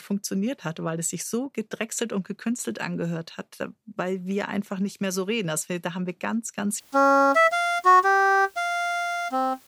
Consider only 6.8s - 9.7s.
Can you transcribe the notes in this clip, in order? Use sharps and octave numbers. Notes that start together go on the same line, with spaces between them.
C#4
E5
F5
F#4
G4
F5
C4